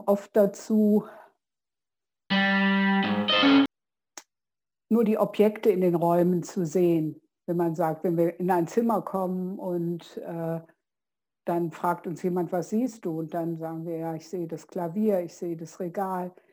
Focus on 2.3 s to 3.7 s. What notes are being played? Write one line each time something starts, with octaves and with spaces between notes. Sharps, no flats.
G3
G#2
C5 D#5
C#4 A4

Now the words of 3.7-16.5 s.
nur die Objekte in den Räumen zu sehen. Wenn man sagt, wenn wir in ein Zimmer kommen und äh, dann fragt uns jemand, was siehst du? Und dann sagen wir, ja, ich sehe das Klavier, ich sehe das Regal,